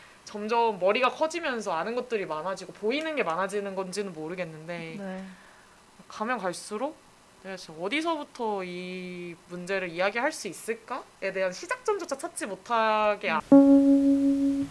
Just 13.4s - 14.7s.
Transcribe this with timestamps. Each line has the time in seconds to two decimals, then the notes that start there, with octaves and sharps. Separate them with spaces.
13.52 C#4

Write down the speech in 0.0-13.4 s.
점점 머리가 커지면서 아는 것들이 많아지고 보이는 게 많아지는 건지는 모르겠는데 네. 가면 갈수록 진짜 어디서부터 이 문제를 이야기할 수 있을까에 대한 시작점조차 찾지 못하게 음.